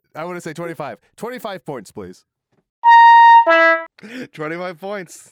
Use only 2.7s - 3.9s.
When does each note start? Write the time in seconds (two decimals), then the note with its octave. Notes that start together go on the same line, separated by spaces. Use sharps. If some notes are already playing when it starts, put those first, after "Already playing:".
2.84 A#5
3.46 E4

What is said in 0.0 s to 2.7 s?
I want to say 25. 25 points, please.